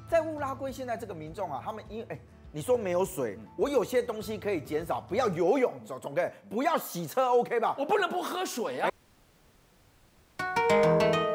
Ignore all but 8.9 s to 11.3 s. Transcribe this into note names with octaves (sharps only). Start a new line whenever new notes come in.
F#4
A#4
G#3
E2
A3
D#5